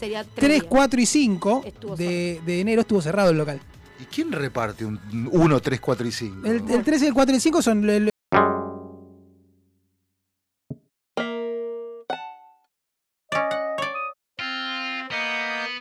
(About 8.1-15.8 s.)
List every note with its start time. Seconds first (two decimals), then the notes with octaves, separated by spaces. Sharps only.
8.32 F#2 G3 G#3
11.17 A#3 E5
12.10 F#5 A5
13.32 C#4 D5 D#5
13.51 F#5
13.78 C#5 D5
13.94 D#6
14.39 C4 F4
15.11 A#3 B3 D#5 G6